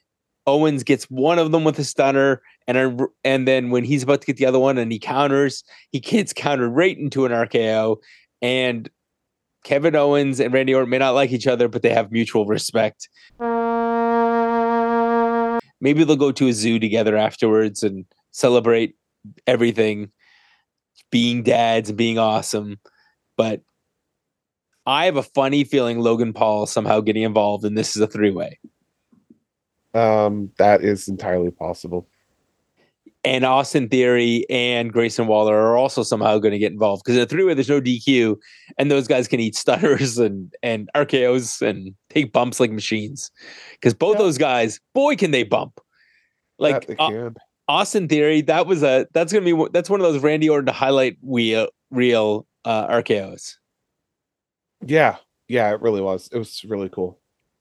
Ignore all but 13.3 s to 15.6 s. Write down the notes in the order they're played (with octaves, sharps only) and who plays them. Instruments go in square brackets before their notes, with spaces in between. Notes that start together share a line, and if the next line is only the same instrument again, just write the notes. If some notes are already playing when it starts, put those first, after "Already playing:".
[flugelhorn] A#3